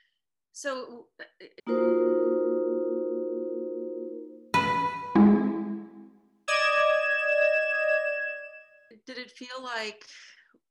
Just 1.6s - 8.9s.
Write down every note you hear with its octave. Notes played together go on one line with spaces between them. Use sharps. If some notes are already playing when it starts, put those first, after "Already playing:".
A#3 D#4 F4 F#4 A#4 C5
B4
G#3 A3 C4 E4 F#4 G#4
D5 D#5 G#6 E7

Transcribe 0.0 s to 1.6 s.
so, uh,